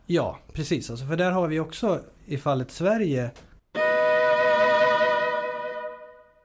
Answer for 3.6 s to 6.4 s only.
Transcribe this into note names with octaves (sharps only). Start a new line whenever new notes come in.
B4 D#5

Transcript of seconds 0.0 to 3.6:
Ja, precis. Alltså, för där har vi också, i fallet Sverige,